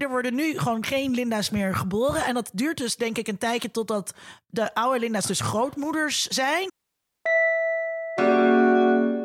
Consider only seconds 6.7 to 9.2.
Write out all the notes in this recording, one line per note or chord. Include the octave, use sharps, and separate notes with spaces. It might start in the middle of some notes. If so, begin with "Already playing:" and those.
E5 B6
G3 A#3 C#4 F#4 G#4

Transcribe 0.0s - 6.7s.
er worden nu gewoon geen Linda's meer geboren. En dat duurt dus denk ik een tijdje totdat de oude Linda's dus grootmoeders zijn.